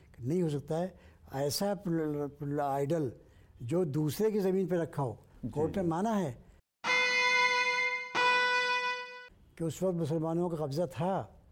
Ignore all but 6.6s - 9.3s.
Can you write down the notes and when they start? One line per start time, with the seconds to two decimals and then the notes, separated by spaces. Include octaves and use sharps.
6.84 B4 C7
8.14 B4